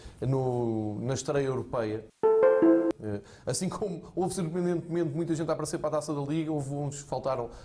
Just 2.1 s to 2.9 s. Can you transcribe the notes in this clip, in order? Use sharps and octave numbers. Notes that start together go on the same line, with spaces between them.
A4
C5
E4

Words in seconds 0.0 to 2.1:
no, na estreia europeia.